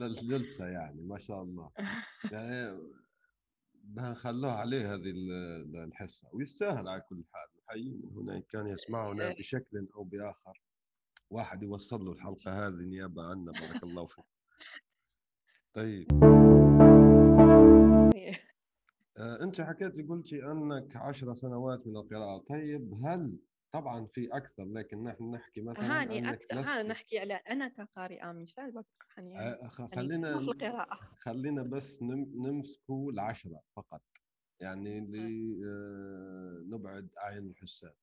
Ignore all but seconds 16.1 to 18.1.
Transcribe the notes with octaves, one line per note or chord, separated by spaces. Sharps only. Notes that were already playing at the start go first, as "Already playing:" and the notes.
Already playing: D2
D3 A3 E4
D2
D3 A3 E4
D2
D3 A3 E4
D2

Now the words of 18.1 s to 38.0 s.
إيه. آه أنت حكيتي قلتي أنك عشر سنوات من القراءة. طيب هل طبعا في أكثر لكن نحن نحكي مثلا هاني أكثر. ها نحكي على أنا كقارئة مشان يعني آه خلينا يعني في القراءة. خلينا بس نمسكوا العشره فقط. يعني اللي آه. نبعد اعين الحساب